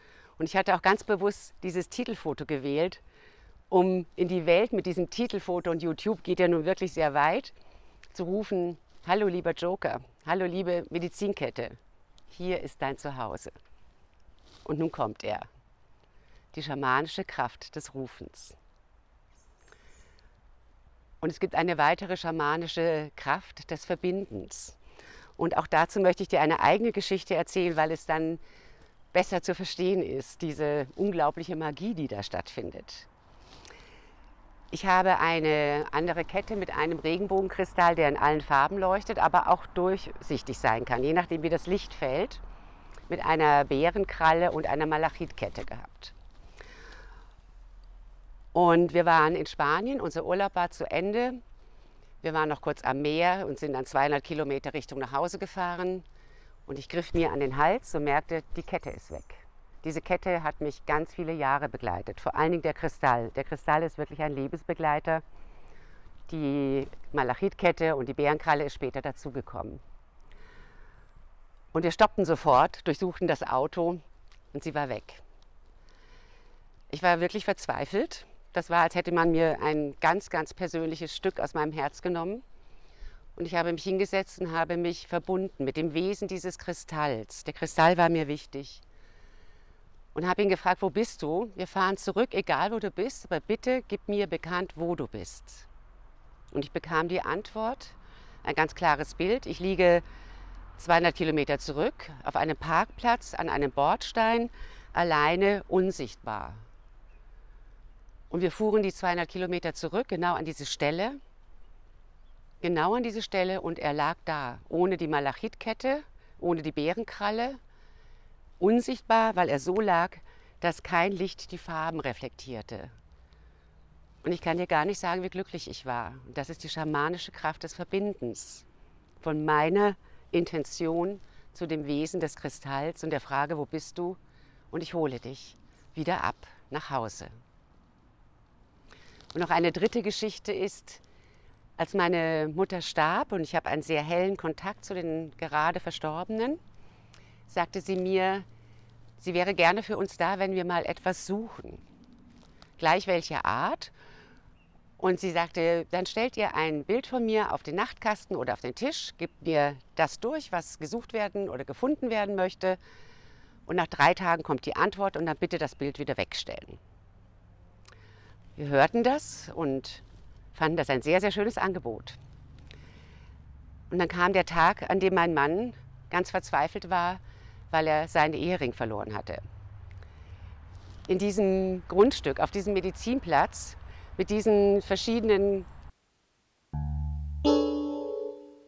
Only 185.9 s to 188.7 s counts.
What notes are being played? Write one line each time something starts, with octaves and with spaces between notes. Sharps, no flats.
D2
D4 G#4 A4 B4 C#5